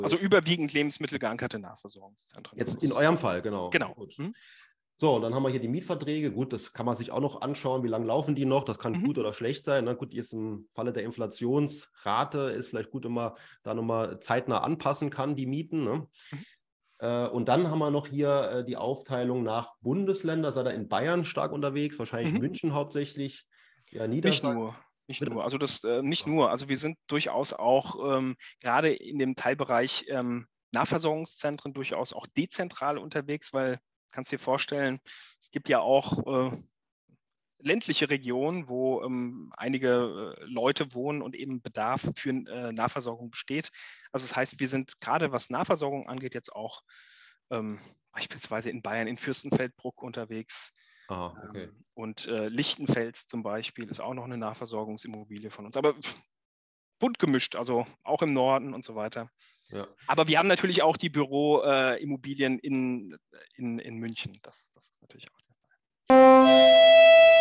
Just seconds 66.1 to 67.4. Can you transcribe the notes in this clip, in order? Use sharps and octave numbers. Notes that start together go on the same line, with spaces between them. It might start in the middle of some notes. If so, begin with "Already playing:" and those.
Already playing: C4
E5